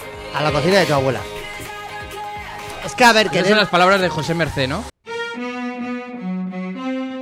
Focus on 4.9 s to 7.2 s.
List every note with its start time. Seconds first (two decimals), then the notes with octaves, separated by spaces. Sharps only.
5.08 A#4
5.39 B3
5.82 B3
6.18 F#3
6.50 F#3
6.79 C4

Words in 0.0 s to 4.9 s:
A la cocina de tu abuela. Es que a ver, que esas son las palabras de José Mercé, ¿no?